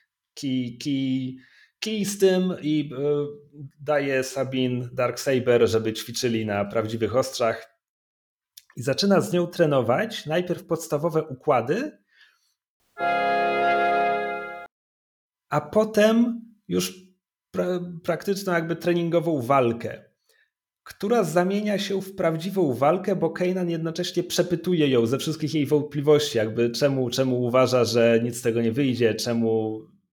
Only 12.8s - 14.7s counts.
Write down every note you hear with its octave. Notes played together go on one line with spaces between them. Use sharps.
C#2 F3 G#4 F5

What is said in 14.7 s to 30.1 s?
a potem już pra, praktyczną, jakby treningową walkę, która zamienia się w prawdziwą walkę, bo Kanan jednocześnie przepytuje ją ze wszystkich jej wątpliwości, jakby czemu, czemu uważa, że nic z tego nie wyjdzie, czemu,